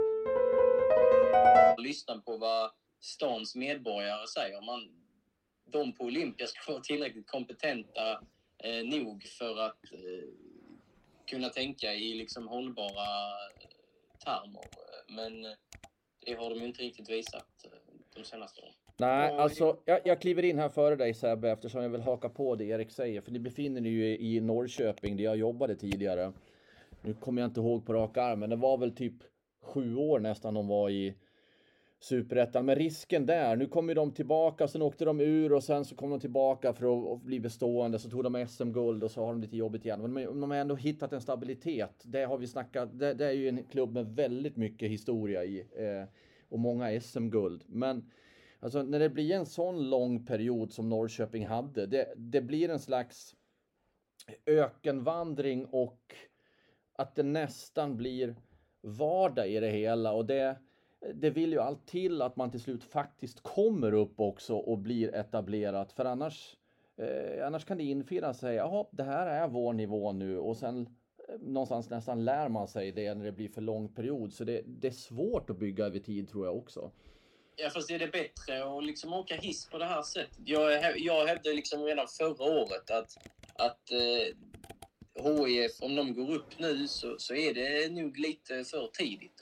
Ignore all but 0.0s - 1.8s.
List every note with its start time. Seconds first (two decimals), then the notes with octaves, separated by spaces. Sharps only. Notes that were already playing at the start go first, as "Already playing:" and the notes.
Already playing: A4
0.26 C5
0.36 B4
0.53 C5
0.58 B4
0.79 C5
0.90 D#5
0.97 B4
1.01 C5
1.12 C5
1.22 C5
1.33 F#5
1.45 F#5
1.55 E5